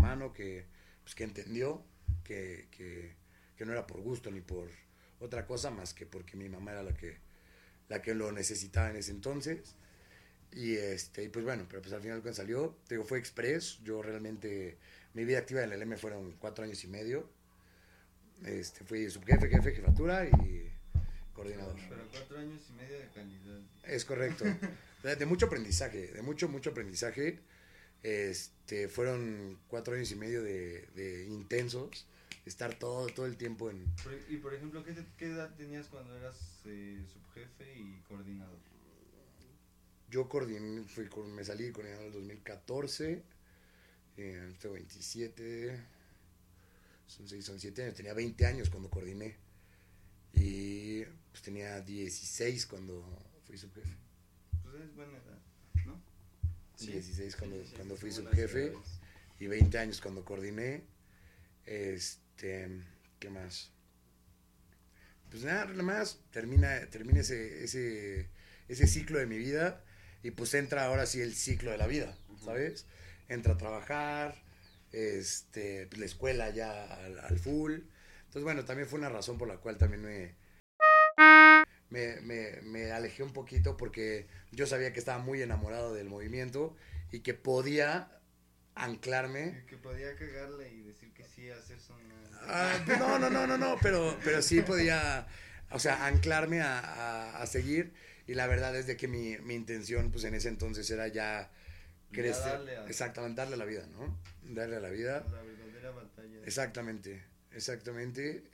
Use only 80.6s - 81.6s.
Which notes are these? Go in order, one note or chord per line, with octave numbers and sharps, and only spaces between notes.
D#5
D#4